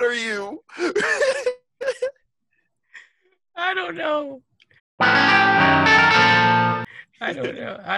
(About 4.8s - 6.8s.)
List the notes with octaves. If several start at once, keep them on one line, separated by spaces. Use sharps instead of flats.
A2 F3 B3
C#4
G4
F#2 D#3 F#3
A4
A#4
A#2 F3 A4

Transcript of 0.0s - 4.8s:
are you? I don't know.